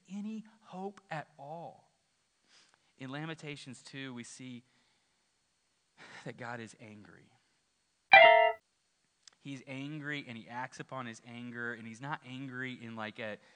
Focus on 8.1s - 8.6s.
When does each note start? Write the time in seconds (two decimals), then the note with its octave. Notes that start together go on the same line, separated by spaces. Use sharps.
8.13 G5
8.16 E5
8.19 F5
8.22 A#5
8.25 A4